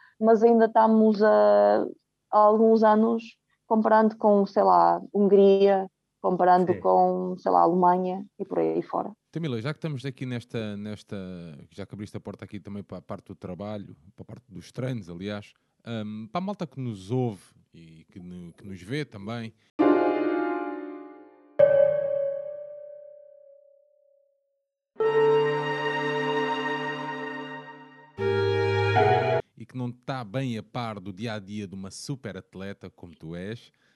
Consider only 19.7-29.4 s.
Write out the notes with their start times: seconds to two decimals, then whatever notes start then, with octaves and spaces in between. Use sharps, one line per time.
19.79 D4 D#4 F4 F#4 G#4 C5
21.59 C#5 D5
25.00 D3 C4 A4 A#5
28.18 G#2 G4 A#4 G#5
28.96 B2 G#4 E5 F#5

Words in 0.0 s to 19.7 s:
Mas ainda estamos a, há alguns anos comparando com, sei lá, Hungria, comparando Sim. com, sei lá, Alemanha e por aí fora. Tamila, já que estamos aqui nesta, nesta, já que abriste a porta aqui também para a parte do trabalho, para a parte dos treinos, aliás, um, para a malta que nos ouve e que, no, que, nos vê também